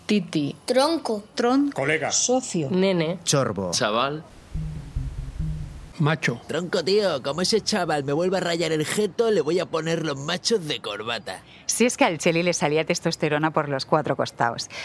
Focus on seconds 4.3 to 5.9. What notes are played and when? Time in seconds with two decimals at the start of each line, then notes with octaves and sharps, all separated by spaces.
4.55 D#3
4.76 C#3
4.96 C3
5.18 C3
5.39 D#3
5.60 C#3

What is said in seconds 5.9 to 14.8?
Macho. Tronco, tío, como ese chaval me vuelve a rayar el jeto, le voy a poner los machos de corbata. Si es que al Cheli le salía testosterona por los cuatro costados.